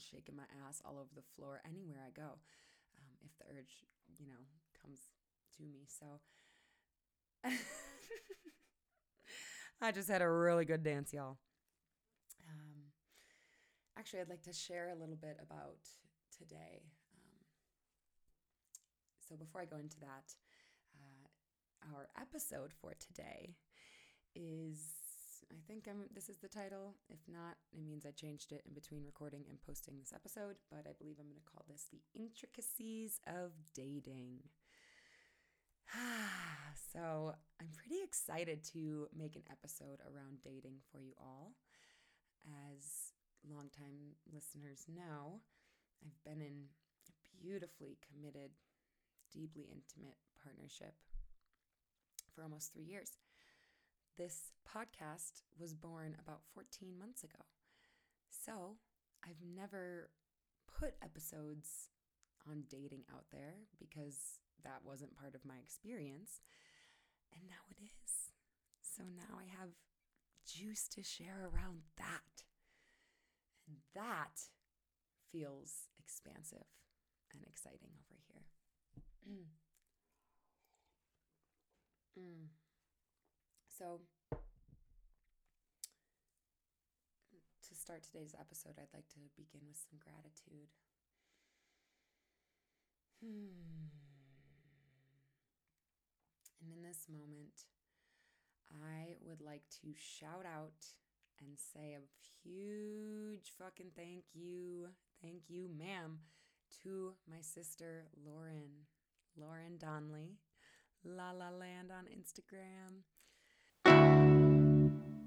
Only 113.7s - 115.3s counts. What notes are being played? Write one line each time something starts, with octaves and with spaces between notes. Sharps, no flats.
D2 E4 F#4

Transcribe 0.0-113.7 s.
shaking my ass all over the floor anywhere I go um, if the urge you know comes to me so I just had a really good dance y'all um, actually I'd like to share a little bit about today um, so before I go into that uh, our episode for today is I think I'm, this is the title. If not, it means I changed it in between recording and posting this episode, but I believe I'm going to call this The Intricacies of Dating. so I'm pretty excited to make an episode around dating for you all. As longtime listeners know, I've been in a beautifully committed, deeply intimate partnership for almost three years. This podcast was born about 14 months ago. So I've never put episodes on dating out there because that wasn't part of my experience. And now it is. So now I have juice to share around that. And that feels expansive and exciting over here. mm. So, to start today's episode, I'd like to begin with some gratitude. Hmm. And in this moment, I would like to shout out and say a huge fucking thank you, thank you, ma'am, to my sister Lauren, Lauren Donnelly, La La Land on Instagram.